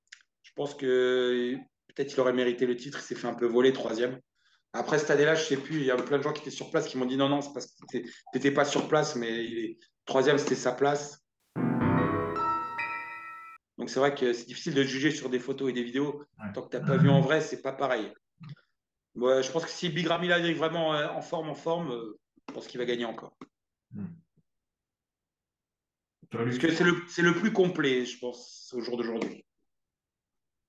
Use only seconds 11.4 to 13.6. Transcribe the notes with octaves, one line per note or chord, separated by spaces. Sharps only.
C3 D#3 F3 A#3 B3
G#1 G2 C3 E3 F4
E4 G#4 B4 C#6 A#6
A#5 E6
E6 A#6 B6 D7 D#7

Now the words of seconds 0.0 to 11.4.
je pense que peut-être il aurait mérité le titre. Il s'est fait un peu voler troisième. Après cette année-là, je ne sais plus. Il y a plein de gens qui étaient sur place qui m'ont dit non, non, c'est parce que tu n'étais pas sur place, mais il est... troisième, c'était sa place.